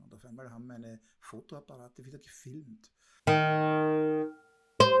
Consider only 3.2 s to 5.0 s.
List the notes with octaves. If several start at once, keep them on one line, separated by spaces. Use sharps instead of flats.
D#3
C5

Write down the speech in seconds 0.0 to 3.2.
Und auf einmal haben meine Fotoapparate wieder gefilmt.